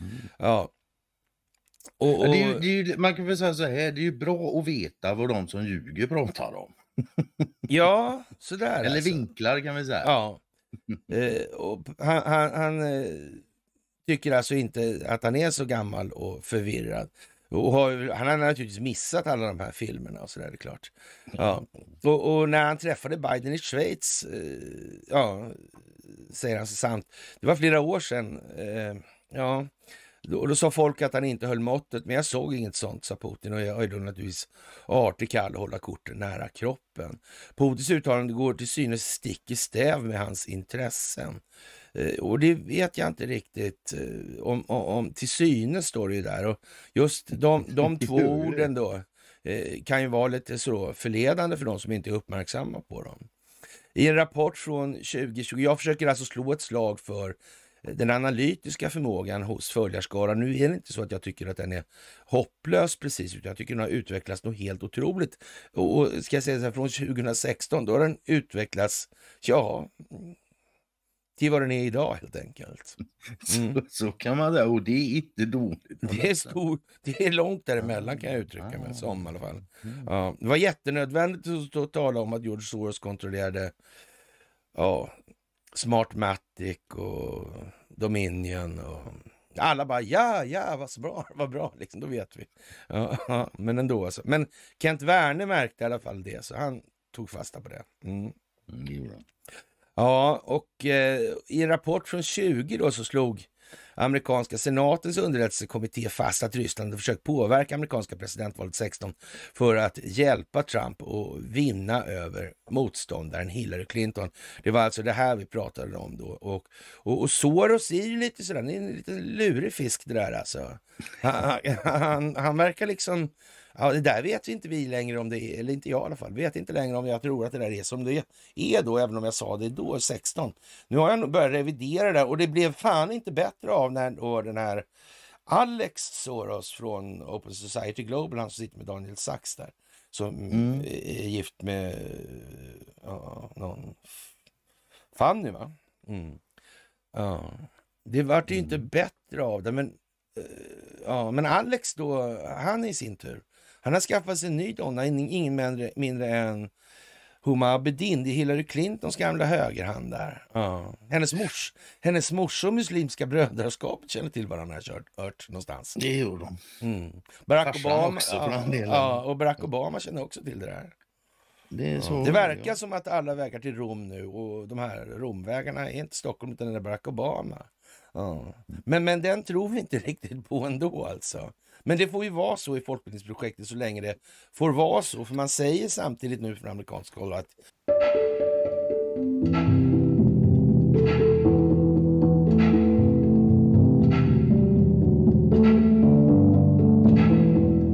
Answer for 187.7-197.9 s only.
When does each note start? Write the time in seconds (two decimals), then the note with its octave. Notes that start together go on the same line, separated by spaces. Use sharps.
187.88 D5
188.15 A4
188.40 D5
188.65 D5
188.90 A4
189.16 C4
189.42 E2
189.67 C3
189.92 E2
190.17 E1
190.43 C3
190.69 E1
190.94 A4
191.19 A4
191.45 E2
191.70 E2
191.96 E2
192.22 E2
192.47 A3
192.72 E3
192.97 C3
193.23 A3
193.49 C3
193.74 C3
193.99 E1
194.24 D2
194.50 G3
194.76 E1
195.01 D2
195.26 E1
195.52 A3
195.77 A3
196.03 D3
196.28 G2
196.54 D3
196.79 A3
197.04 E1
197.30 E2
197.55 E2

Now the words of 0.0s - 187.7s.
Ja. Och, och... Det är, det är, man kan väl säga så här, det är ju bra att veta vad de som ljuger pratar om. ja, sådär Eller alltså. vinklar kan vi säga. Ja. eh, och han, han, han eh, tycker alltså inte att han är så gammal och förvirrad. Och har, han har naturligtvis missat alla de här filmerna och sådär, det är klart. Ja. Och, och, när han träffade Biden i Schweiz, eh, ja, säger han så sant, det var flera år sedan. Ja, och då sa folk att han inte höll måttet, men jag såg inget sånt, sa Putin. Och jag är då naturligtvis artig kall att hålla korten nära kroppen. Putins uttalande går till synes stick i stäv med hans intressen. Eh, och det vet jag inte riktigt. Eh, om, om, om till synes står det ju där. Och just de, de två orden då eh, kan ju vara lite så förledande för de som inte är uppmärksamma på dem. I en rapport från 2020, jag försöker alltså slå ett slag för den analytiska förmågan hos följarskaran. Nu är det inte så att jag tycker att den är hopplös precis, utan jag tycker den har utvecklats något helt otroligt. Och ska jag säga så här, från 2016, då har den utvecklats, ja, till vad den är idag helt enkelt. Mm. Så, så, kan man säga, och det är inte dåligt. Det är, stor, det är långt däremellan kan jag uttrycka mig som i alla fall. Mm. Ja, det var jättenödvändigt att tala om att George Soros kontrollerade ja, Smartmatic och Dominion och alla bara ja, ja, vad bra, vad bra, liksom, då vet vi. Ja, men ändå alltså. Men Kent Werner märkte i alla fall det, så han tog fasta på det. Mm. Mm, ja, och eh, i en rapport från 20 då så slog amerikanska senatens underrättelsekommitté fast att Ryssland hade försökt påverka amerikanska presidentvalet 16 för att hjälpa Trump att vinna över motståndaren Hillary Clinton. Det var alltså det här vi pratade om då. Och, och, och Soros är ju lite sådär, det är en lite lurig fisk det där alltså. Han, han, han verkar liksom Ja, det där vet vi inte vi längre om det är, eller inte jag i alla fall, vet inte längre om jag tror att det där är som det är då, även om jag sa det då, 16. Nu har jag börjat revidera det och det blev fan inte bättre av när då den här Alex Soros från Open Society Global, han som sitter med Daniel Sachs där, som mm. är gift med ja, någon Fanny va? Mm. Ja. Det vart ju mm. inte bättre av det, men ja, men Alex då, han i sin tur, han har skaffat sig en ny donna, ingen mindre, mindre än Huma Abedin, det är Hillary Clintons gamla högerhand där. Ja. Hennes, mors, hennes morsa och Muslimska brödraskapet känner till varandra, har hört någonstans. Det gjorde de. Mm. Barack Obama, också, ja, ja, och Barack Obama känner också till det där. Det, ja. det verkar ja. som att alla vägar till Rom nu och de här Romvägarna är inte Stockholm utan det är Barack Obama. Ja. Men, men den tror vi inte riktigt på ändå alltså. Men det får ju vara så i folkbildningsprojektet så länge det får vara så. För man säger samtidigt nu från amerikansk håll att